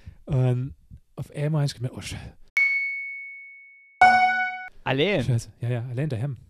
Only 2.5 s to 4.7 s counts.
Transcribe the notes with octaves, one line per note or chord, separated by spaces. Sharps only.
C#7
F#5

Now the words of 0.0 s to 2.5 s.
Und auf einmal habe ich gemerkt, oh Scheiße.